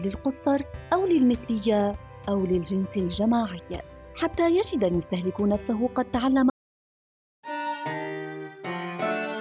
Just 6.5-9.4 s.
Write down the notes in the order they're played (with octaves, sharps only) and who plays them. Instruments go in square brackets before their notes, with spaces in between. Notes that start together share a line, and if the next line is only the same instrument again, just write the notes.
[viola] D4 A#5
[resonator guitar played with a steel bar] D#3 [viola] G4
[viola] F3 [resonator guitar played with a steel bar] F#3
[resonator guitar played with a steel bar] F#3 E5 [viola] A3 D4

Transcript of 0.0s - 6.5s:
للقصر أو للمثلية أو للجنس الجماعي. حتى يجد المستهلك نفسه قد تعلم